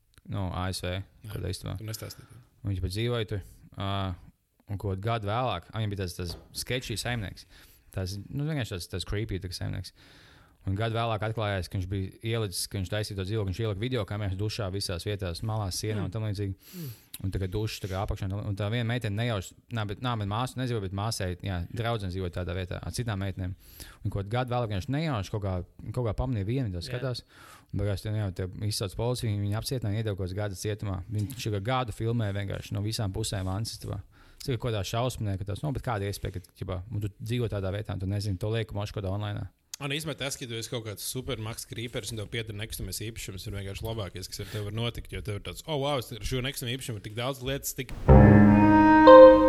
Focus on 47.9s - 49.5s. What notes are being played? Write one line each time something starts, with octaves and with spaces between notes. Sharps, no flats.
C2 G#2 D3
D#4
C5